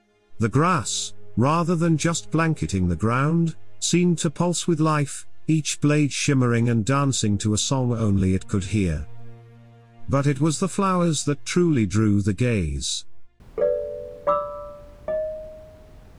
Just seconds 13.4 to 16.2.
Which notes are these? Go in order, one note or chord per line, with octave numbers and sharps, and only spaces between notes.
A4 B4 D5
D5 B5 D6 E6
D#5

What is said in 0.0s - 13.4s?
The grass, rather than just blanketing the ground, seemed to pulse with life, each blade shimmering and dancing to a song only it could hear. But it was the flowers that truly drew the gaze.